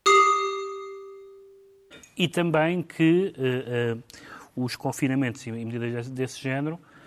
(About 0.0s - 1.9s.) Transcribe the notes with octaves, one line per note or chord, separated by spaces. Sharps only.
G4 D#6 C7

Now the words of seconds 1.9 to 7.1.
e também que eh, eh, os confinamentos e medidas desse, desse género,